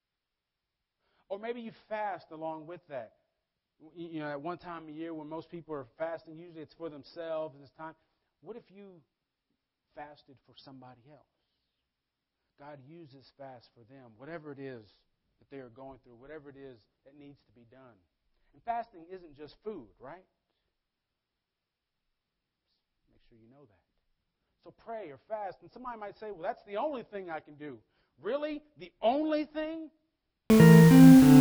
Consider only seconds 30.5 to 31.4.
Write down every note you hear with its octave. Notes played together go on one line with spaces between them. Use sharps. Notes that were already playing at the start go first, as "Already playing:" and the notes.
Already playing: A3
E3 A#4
C4
D3